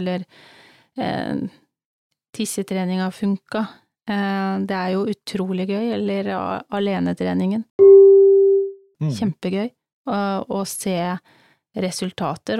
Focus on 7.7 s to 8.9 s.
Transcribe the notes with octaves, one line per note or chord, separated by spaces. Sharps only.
G4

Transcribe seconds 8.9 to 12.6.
Mm. kjempegøy, å- se resultater,